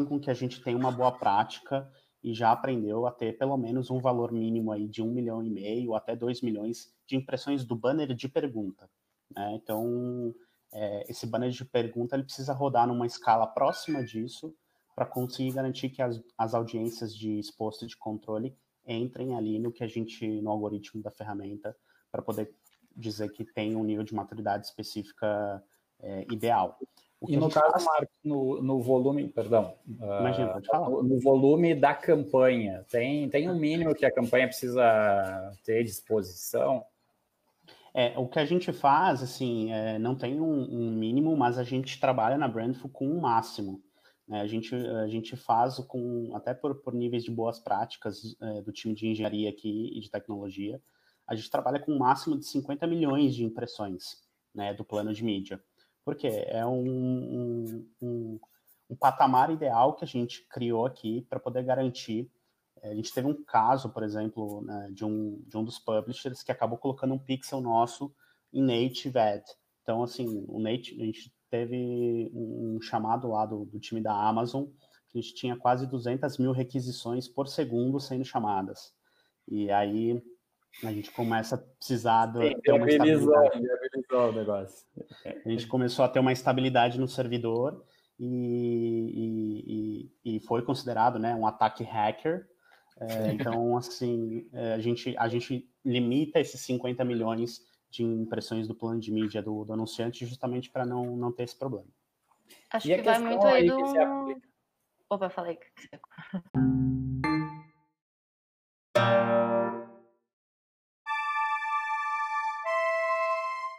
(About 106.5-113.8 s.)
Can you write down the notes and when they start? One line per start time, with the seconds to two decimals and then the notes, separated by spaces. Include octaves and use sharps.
106.55 D2 C3
107.24 D#3 A5 D6 C7
108.95 A#2 G3
111.06 A5 D6
112.65 E5 C6